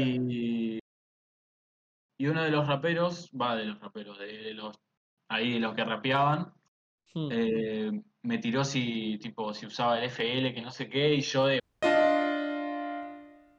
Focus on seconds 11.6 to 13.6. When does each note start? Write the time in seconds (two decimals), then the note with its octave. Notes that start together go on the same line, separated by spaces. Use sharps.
11.82 D4 F4 D#5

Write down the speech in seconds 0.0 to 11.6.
Y, y uno de los raperos, va de los raperos, de los ahí de los que rapeaban, Mm. Me tiró si tipo si usaba el FL, que no sé qué, y yo de